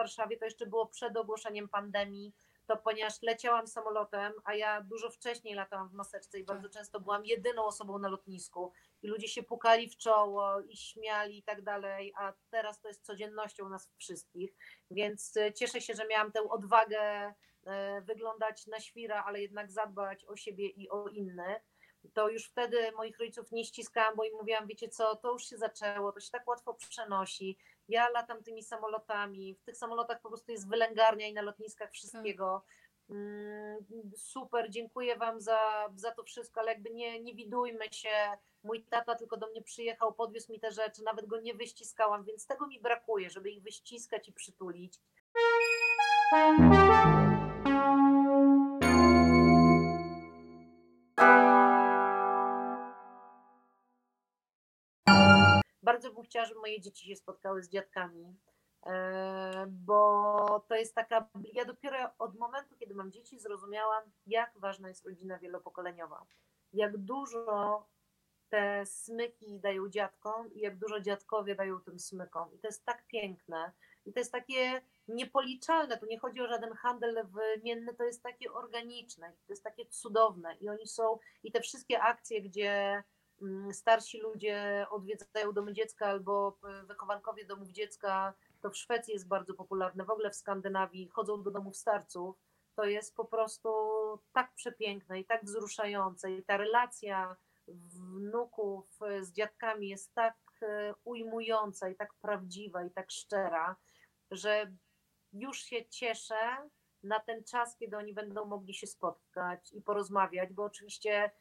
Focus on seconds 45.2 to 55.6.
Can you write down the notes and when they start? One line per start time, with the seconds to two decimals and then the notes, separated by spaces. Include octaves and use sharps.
45.35 A#4
45.60 D#7
45.98 G#5
46.32 D#4
46.58 E2
46.70 G4
46.88 A4
47.04 G#1
47.65 C#4
48.81 E2 F4 C#7
51.18 G3 B3 E5 G#5
55.07 G#1 G2 G3 G#5 F6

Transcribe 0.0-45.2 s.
Warszawie, to jeszcze było przed ogłoszeniem pandemii, to ponieważ leciałam samolotem, a ja dużo wcześniej latałam w maseczce i bardzo tak. często byłam jedyną osobą na lotnisku. I ludzie się pukali w czoło i śmiali i tak dalej, a teraz to jest codziennością nas wszystkich, więc e, cieszę się, że miałam tę odwagę e, wyglądać na świra, ale jednak zadbać o siebie i o innych to już wtedy moich rodziców nie ściskałam, bo im mówiłam, wiecie co, to już się zaczęło, to się tak łatwo przenosi. Ja latam tymi samolotami, w tych samolotach po prostu jest wylęgarnia i na lotniskach wszystkiego. Mm, super, dziękuję Wam za, za to wszystko, ale jakby nie, nie widujmy się. Mój tata tylko do mnie przyjechał, podwiózł mi te rzeczy, nawet go nie wyściskałam, więc tego mi brakuje, żeby ich wyściskać i przytulić.